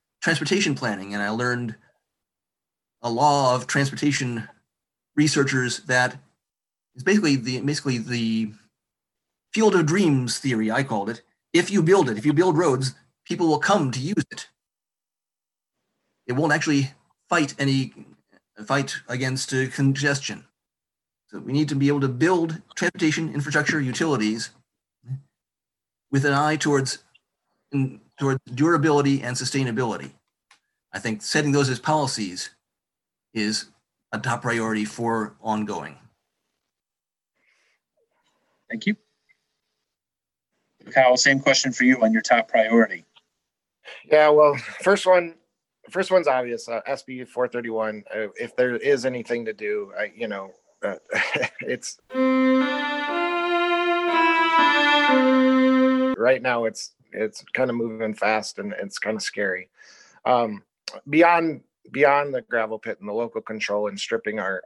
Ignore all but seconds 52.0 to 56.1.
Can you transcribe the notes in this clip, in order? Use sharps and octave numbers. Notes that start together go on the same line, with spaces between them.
C4
D4
F4
E4
D4
C4